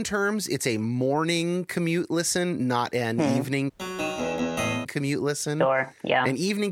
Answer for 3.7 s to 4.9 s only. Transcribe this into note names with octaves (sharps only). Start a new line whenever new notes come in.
F#3
D#3
E2
E2
A2 D#5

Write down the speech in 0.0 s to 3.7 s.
terms, it's a morning commute listen, not an hmm. evening